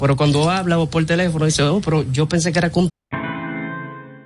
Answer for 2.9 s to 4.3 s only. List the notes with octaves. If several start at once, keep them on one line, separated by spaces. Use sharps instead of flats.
C#3 E3 A3 C4 C5
B4
C5